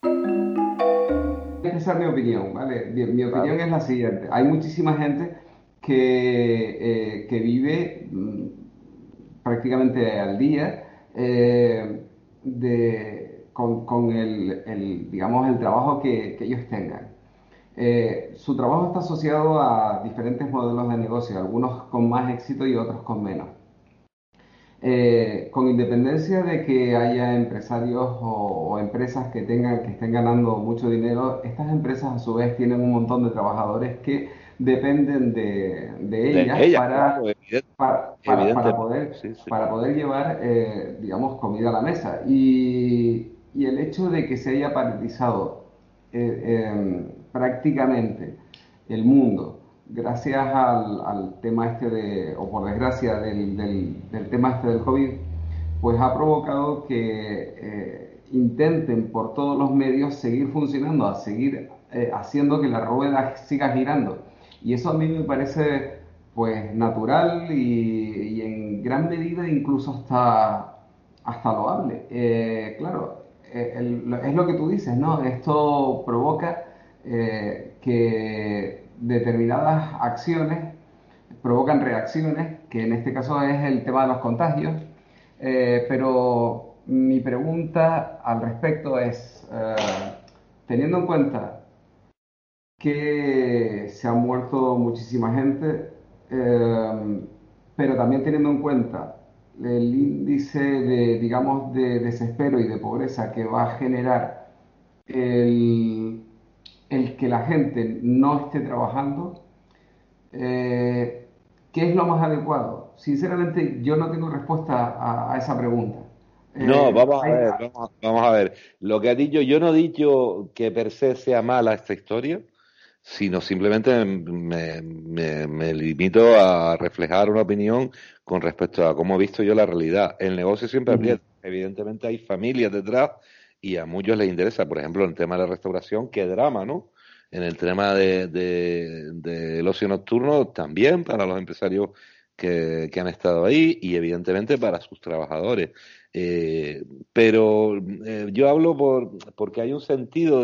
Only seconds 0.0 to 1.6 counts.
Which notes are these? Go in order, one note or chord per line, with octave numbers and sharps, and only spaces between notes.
C4 F4 D5 D#5
G#3 F4
E4 G#5
B4 E5 F5 G5 C#6
D2 D4 C5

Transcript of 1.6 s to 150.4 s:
expresar mi opinión, ¿vale? Mi, mi opinión es la siguiente. Hay muchísima gente que, eh, que vive mm, prácticamente al día eh, de, con, con el, el, digamos, el trabajo que, que ellos tengan. Eh, su trabajo está asociado a diferentes modelos de negocio, algunos con más éxito y otros con menos. Eh, con independencia de que haya empresarios o, o empresas que tengan, que estén ganando mucho dinero, estas empresas a su vez tienen un montón de trabajadores que dependen de, de De ellas para, claro, evidente. para, para- Evidente. para poder, Sí, sí. para poder llevar, eh, digamos, comida a la mesa. Y, y el hecho de que se haya paralizado eh, em, prácticamente el mundo gracias al, tema este de, o por desgracia del, del- tema este del COVID, pues ha provocado que eh, intenten por todos los medios seguir funcionando, a seguir eh, haciendo que la rueda siga girando. Y eso a mí me parece pues natural y, en gran medida incluso hasta, hasta loable. Eh, claro, es lo que tú dices, ¿no? Esto provoca eh, que determinadas acciones provocan reacciones, que en este caso es el tema de los contagios. Eh, pero mi pregunta al respecto es, eh, teniendo en cuenta que se ha muerto muchísima gente, pero también teniendo en cuenta el índice de, digamos, de desespero y de pobreza que va a generar el, el que la gente no esté trabajando, eh, ¿qué es lo más adecuado? Sinceramente, yo no tengo respuesta a, a esa pregunta. No, Eh, vamos a ver, vamos, vamos a ver. Lo que ha dicho, yo no he dicho que per se sea mala esta historia, sino simplemente me, me- me limito a reflejar una opinión con respecto a cómo he visto yo la realidad. El negocio siempre aprieta. Evidentemente hay familias detrás y a muchos les interesa, por ejemplo, en el tema de la restauración, qué drama, ¿no? En el tema de, de- del ocio nocturno, también para los empresarios que, que han estado ahí y evidentemente para sus trabajadores. Eh, pero eh, yo hablo por, porque hay un sentido